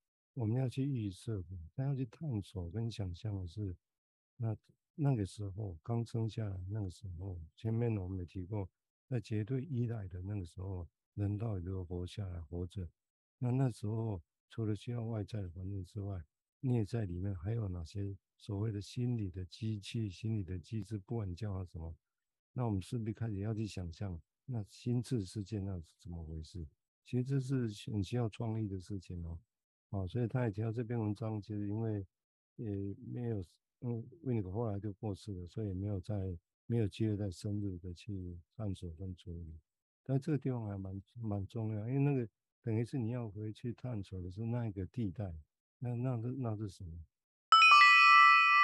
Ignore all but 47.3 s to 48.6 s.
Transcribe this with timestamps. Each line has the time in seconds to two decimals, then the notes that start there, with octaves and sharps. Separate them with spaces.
47.52 E6
47.62 D#7
47.71 D6
47.81 B6